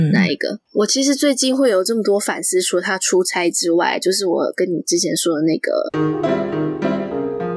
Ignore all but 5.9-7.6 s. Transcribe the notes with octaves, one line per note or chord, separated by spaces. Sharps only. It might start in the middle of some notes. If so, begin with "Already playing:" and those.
D#3 F#4 G#4
F4 G4
G3 C4 E4
D#3
G3 C4 E4
C#3 G#4 A#4
F3